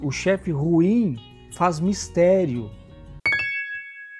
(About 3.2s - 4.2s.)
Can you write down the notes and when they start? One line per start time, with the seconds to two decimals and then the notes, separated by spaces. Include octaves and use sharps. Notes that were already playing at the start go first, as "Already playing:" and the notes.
3.26 C#7
3.32 G#6
3.39 E7